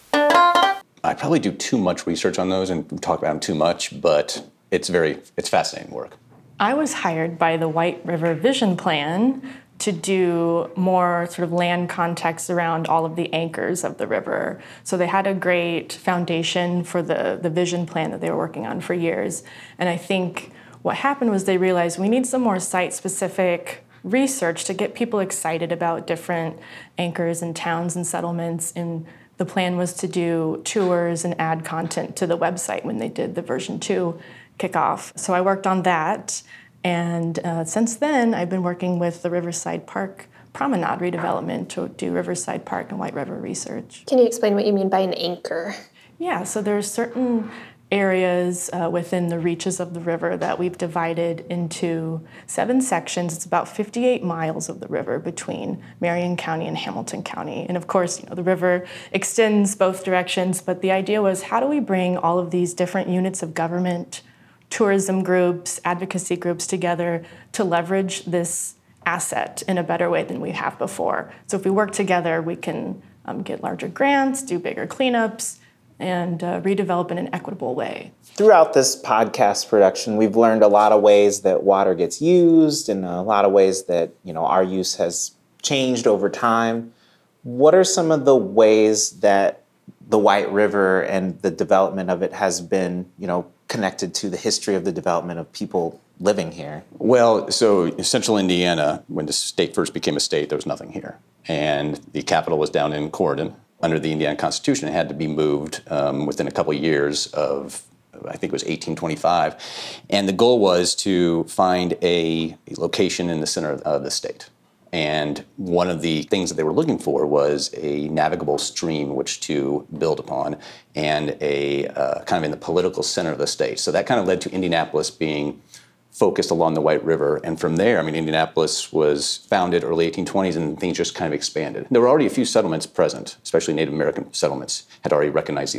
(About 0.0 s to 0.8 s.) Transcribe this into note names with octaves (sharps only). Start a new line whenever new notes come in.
D4
E4
F4
F4
G4